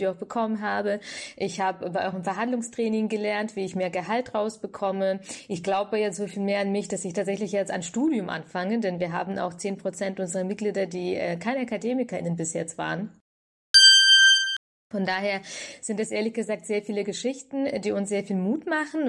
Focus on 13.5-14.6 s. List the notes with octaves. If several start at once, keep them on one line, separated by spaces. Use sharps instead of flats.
G6